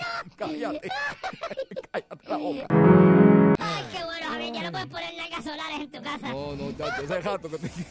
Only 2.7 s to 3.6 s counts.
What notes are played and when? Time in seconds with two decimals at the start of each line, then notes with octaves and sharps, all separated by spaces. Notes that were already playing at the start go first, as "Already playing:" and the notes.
Already playing: G#2 C#3 E3
2.84 F#2 F#3
3.14 G#3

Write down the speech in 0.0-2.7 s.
Cállate. Cállate la boca.